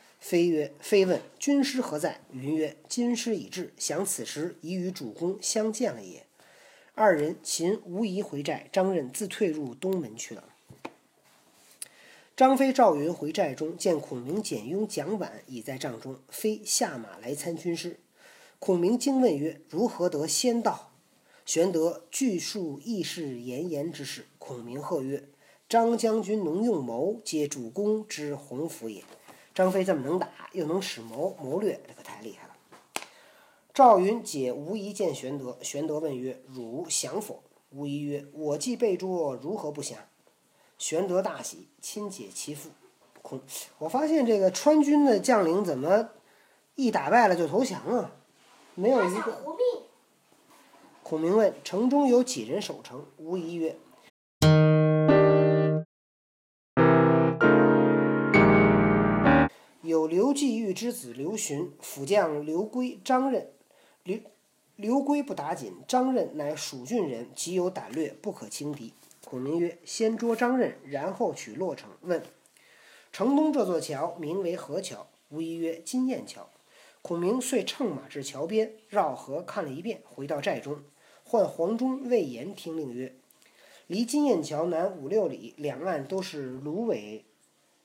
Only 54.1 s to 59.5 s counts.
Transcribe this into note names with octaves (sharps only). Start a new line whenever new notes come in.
D#3
D4 G4
C3 E3 A#4
C#3 A3 D#4 F4 A#4 F6
A#1 D#3 G#3 G4 C#7
D#2 C#4 D4